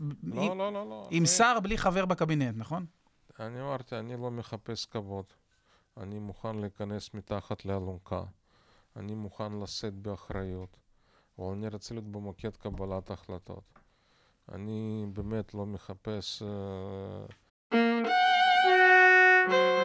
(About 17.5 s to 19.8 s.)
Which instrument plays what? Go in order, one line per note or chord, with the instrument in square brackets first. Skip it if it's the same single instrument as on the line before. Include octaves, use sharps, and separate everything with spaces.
[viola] A#3
F#5 G5
[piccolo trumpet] F#4
[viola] F#3 C5